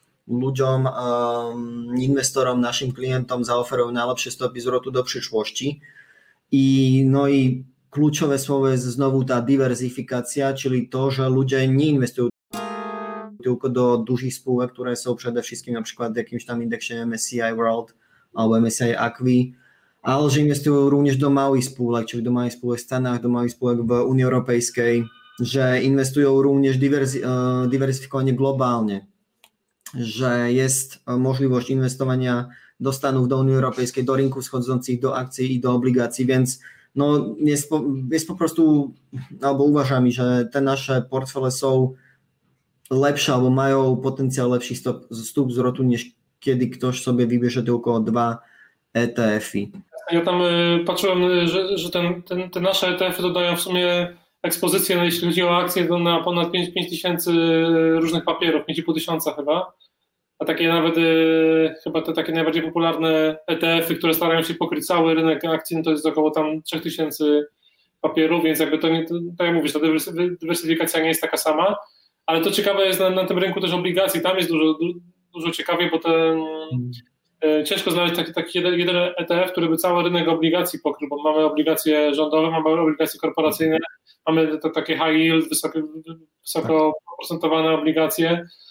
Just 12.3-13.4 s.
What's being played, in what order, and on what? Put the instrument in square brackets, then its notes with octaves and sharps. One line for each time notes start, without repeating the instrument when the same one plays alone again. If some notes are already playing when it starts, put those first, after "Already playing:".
[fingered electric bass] G#3 [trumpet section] A3 [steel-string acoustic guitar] F4 G4 A#4 [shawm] G#4